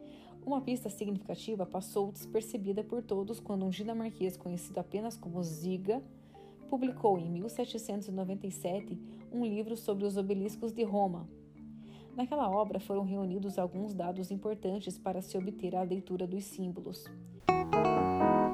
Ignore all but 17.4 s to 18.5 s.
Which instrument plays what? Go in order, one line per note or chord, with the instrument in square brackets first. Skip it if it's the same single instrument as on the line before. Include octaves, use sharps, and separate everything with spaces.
[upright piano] E2 [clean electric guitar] F#4
[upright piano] D#3 A3 E4 [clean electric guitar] G#4
[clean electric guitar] F#4
[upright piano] F#2
E3 G#3 B3 D#4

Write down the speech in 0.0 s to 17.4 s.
Uma pista significativa passou despercebida por todos quando um dinamarquês conhecido apenas como Ziga publicou em 1797 um livro sobre os obeliscos de Roma. Naquela obra foram reunidos alguns dados importantes para se obter a leitura dos símbolos.